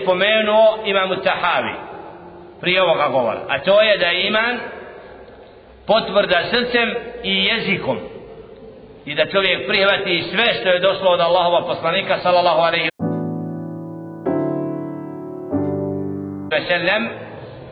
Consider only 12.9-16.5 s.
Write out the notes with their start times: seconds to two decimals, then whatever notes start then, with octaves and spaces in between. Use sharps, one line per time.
12.99 A2 E3 B3 D4 F#4
14.26 D3 F#3 C4 E4
15.51 G2 D3 G3 D4 F#4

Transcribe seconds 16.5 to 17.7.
ve sellem